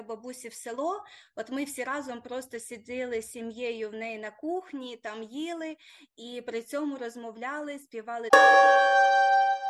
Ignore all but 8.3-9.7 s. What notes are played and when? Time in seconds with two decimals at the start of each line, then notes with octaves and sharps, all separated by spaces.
8.33 C#5 G5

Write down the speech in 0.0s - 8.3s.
бабусі в село. От ми всі разом просто сиділи з сім'єю в неї на кухні, там їли і при цьому розмовляли, співали